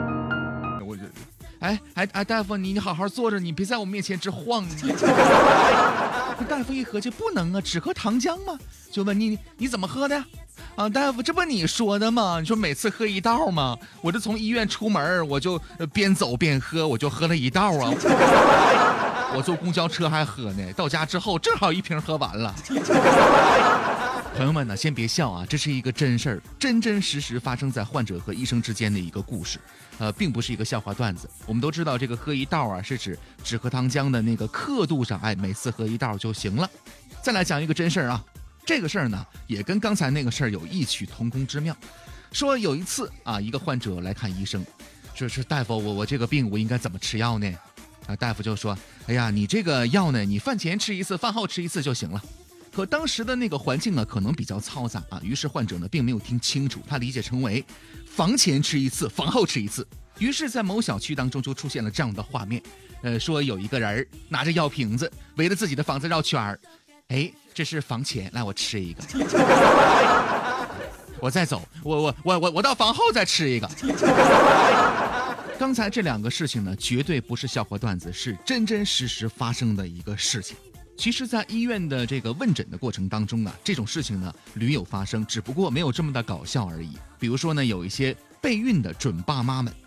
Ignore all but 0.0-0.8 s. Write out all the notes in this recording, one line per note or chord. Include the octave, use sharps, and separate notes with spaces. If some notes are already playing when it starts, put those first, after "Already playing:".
Already playing: F1 D#2 D#3 A#3 F6
D#6
F6
D#6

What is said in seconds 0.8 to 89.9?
我觉得，哎哎哎，大夫，你你好好坐着，你别在我面前直晃。那 大夫一合计，不能啊，只喝糖浆吗？就问你你怎么喝的？啊，大夫，这不你说的吗？你说每次喝一道吗？我这从医院出门，我就边走边喝，我就喝了一道啊。我坐公交车还喝呢，到家之后正好一瓶喝完了。朋友们呢，先别笑啊，这是一个真事儿，真真实实发生在患者和医生之间的一个故事，呃，并不是一个笑话段子。我们都知道，这个喝一道啊，是指止咳糖浆的那个刻度上，哎，每次喝一道就行了。再来讲一个真事儿啊。这个事儿呢，也跟刚才那个事儿有异曲同工之妙。说有一次啊，一个患者来看医生，说是大夫，我我这个病我应该怎么吃药呢？啊，大夫就说，哎呀，你这个药呢，你饭前吃一次，饭后吃一次就行了。可当时的那个环境呢，可能比较嘈杂啊，于是患者呢并没有听清楚，他理解成为房前吃一次，房后吃一次。于是，在某小区当中就出现了这样的画面，呃，说有一个人拿着药瓶子围着自己的房子绕圈儿。哎，这是房前，来我吃一个。我再走，我我我我我到房后再吃一个。刚才这两个事情呢，绝对不是笑话段子，是真真实实发生的一个事情。其实，在医院的这个问诊的过程当中啊，这种事情呢屡有发生，只不过没有这么的搞笑而已。比如说呢，有一些备孕的准爸妈们。